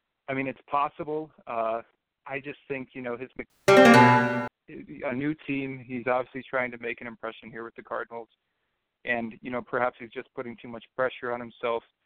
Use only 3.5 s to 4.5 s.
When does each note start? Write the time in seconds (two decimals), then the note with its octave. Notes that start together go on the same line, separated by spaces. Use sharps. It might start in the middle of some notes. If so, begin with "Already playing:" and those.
3.68 G3
3.77 C4
3.85 A#3
3.94 B2